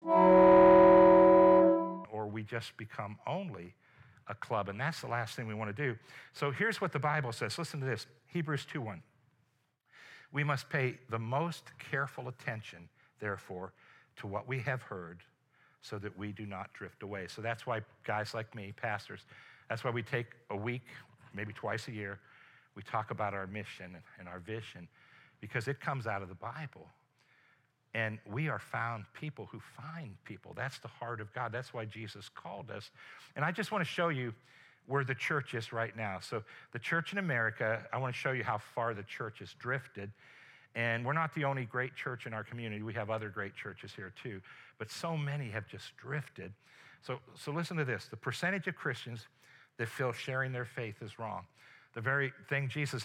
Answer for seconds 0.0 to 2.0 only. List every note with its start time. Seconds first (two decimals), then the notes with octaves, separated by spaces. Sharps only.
0.04 F#3 E4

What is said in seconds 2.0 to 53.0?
or we just become only a club. And that's the last thing we want to do. So here's what the Bible says. Listen to this Hebrews 2 1. We must pay the most careful attention, therefore, to what we have heard so that we do not drift away. So that's why guys like me, pastors, that's why we take a week, maybe twice a year, we talk about our mission and our vision because it comes out of the Bible. And we are found people who find people. That's the heart of God. That's why Jesus called us. And I just want to show you where the church is right now. So, the church in America, I want to show you how far the church has drifted. And we're not the only great church in our community. We have other great churches here too. But so many have just drifted. So, so listen to this the percentage of Christians that feel sharing their faith is wrong. The very thing Jesus